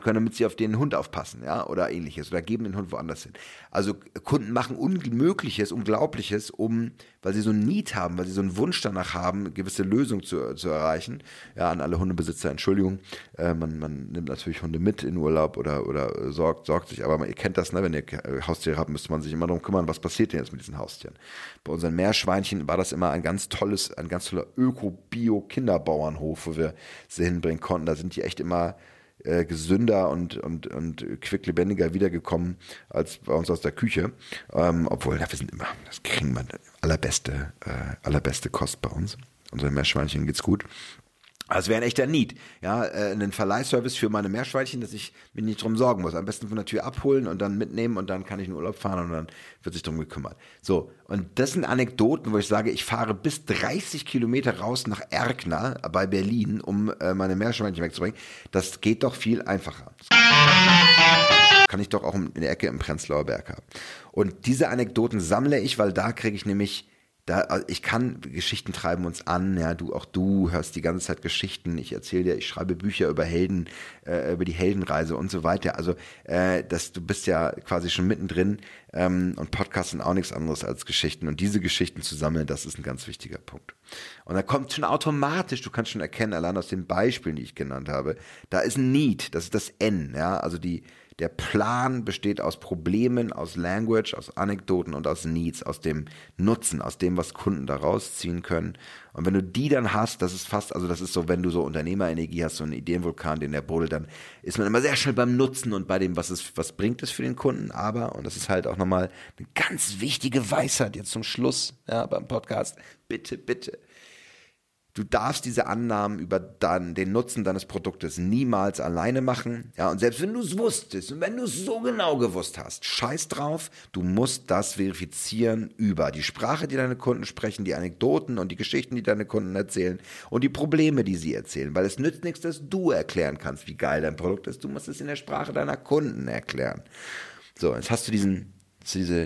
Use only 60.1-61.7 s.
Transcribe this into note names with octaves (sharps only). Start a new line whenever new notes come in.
A#3
D3
F#3
F3
B4
E3
D5
G#4
G4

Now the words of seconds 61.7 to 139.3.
kann ich doch auch in der Ecke im Prenzlauer Berg haben. Und diese Anekdoten sammle ich, weil da kriege ich nämlich da, also ich kann Geschichten treiben uns an, ja, du, auch du hörst die ganze Zeit Geschichten, ich erzähle dir, ich schreibe Bücher über Helden, äh, über die Heldenreise und so weiter. Also, äh, das, du bist ja quasi schon mittendrin ähm, und Podcasts sind auch nichts anderes als Geschichten. Und diese Geschichten zu sammeln, das ist ein ganz wichtiger Punkt. Und da kommt schon automatisch, du kannst schon erkennen, allein aus den Beispielen, die ich genannt habe, da ist ein Need, das ist das N, ja, also die, der Plan besteht aus Problemen, aus Language, aus Anekdoten und aus Needs, aus dem Nutzen, aus dem, was Kunden daraus ziehen können. Und wenn du die dann hast, das ist fast, also das ist so, wenn du so Unternehmerenergie hast, so einen Ideenvulkan, den der brodelt, dann ist man immer sehr schnell beim Nutzen und bei dem, was es, was bringt es für den Kunden. Aber, und das ist halt auch nochmal eine ganz wichtige Weisheit jetzt zum Schluss, ja, beim Podcast. Bitte, bitte Du darfst diese Annahmen über dann den Nutzen deines Produktes niemals alleine machen. Ja, und selbst wenn du es wusstest und wenn du es so genau gewusst hast, scheiß drauf, du musst das verifizieren über die Sprache, die deine Kunden sprechen, die Anekdoten und die Geschichten, die deine Kunden erzählen und die Probleme, die sie erzählen. Weil es nützt nichts, dass du erklären kannst, wie geil dein Produkt ist. Du musst es in der Sprache deiner Kunden erklären. So, jetzt hast du diesen, diese,